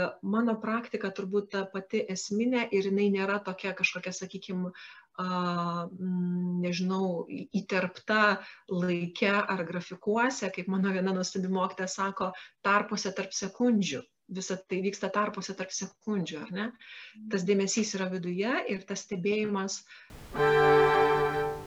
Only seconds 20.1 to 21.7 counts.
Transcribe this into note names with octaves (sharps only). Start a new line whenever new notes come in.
D3 G4 A4 G5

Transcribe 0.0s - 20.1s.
mano praktika turbūt ta pati esminė ir jinai nėra tokia kažkokia, sakykime, nežinau, įterpta laike ar grafikuose, kaip mano viena nuostabi mokytė sako, tarpuose tarp sekundžių visa tai vyksta tarpuose tarp sekundžių, ar ne? Tas dėmesys yra viduje ir tas stebėjimas,